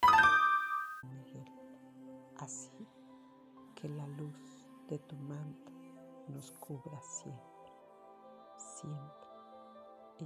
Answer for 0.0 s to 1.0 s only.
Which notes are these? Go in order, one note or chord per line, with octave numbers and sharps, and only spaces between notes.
B5
D#6
A5
G6
D6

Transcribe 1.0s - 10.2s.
Miguel así que la luz de tu manto nos cubra siempre, siempre y